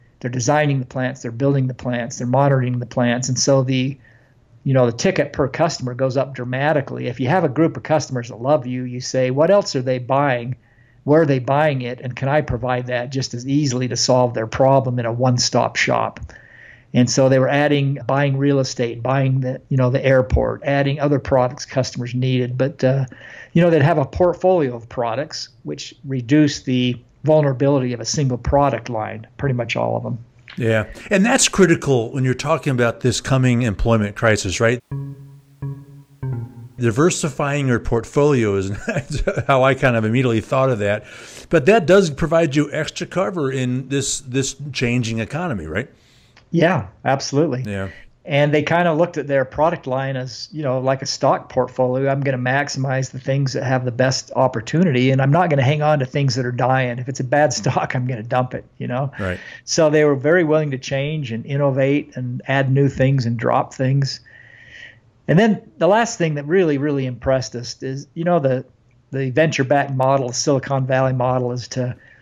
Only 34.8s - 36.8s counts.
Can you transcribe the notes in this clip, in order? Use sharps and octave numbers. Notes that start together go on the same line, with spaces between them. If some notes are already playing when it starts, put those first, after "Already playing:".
C#3
C#3
C3
A#2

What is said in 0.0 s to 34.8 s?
They're designing the plants, they're building the plants, they're monitoring the plants, and so the you know the ticket per customer goes up dramatically. If you have a group of customers that love you, you say, what else are they buying? Where are they buying it? And can I provide that just as easily to solve their problem in a one-stop shop? And so they were adding, buying real estate, buying the, you know, the airport, adding other products customers needed. But, uh, you know, they'd have a portfolio of products which reduce the vulnerability of a single product line, pretty much all of them. Yeah. And that's critical when you're talking about this coming employment crisis, right?